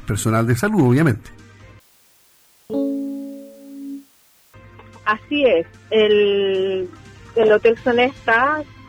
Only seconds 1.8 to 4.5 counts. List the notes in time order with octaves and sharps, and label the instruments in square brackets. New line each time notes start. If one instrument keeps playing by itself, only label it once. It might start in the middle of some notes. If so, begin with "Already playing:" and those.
[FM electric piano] A3 C#4